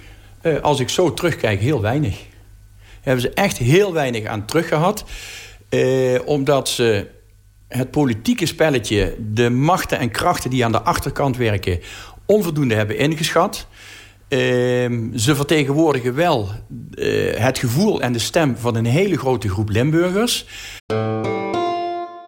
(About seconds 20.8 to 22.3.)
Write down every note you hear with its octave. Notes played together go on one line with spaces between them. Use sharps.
A2
G3
F4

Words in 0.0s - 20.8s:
Uh, als ik zo terugkijk, heel weinig. Hebben ze echt heel weinig aan teruggehad. Uh, omdat ze het politieke spelletje, de machten en krachten die aan de achterkant werken, onvoldoende hebben ingeschat. Uh, ze vertegenwoordigen wel uh, het gevoel en de stem van een hele grote groep Limburgers.